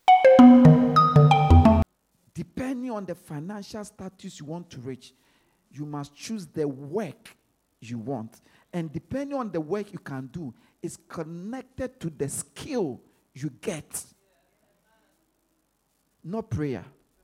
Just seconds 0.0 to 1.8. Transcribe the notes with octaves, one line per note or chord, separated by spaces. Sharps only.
F#5
C5
B3
D#3
D#6
D3
G5
E2
A3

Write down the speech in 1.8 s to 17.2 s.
depending on the financial status you want to reach, you must choose the work you want. And depending on the work you can do, it's connected to the skill you get. No prayer.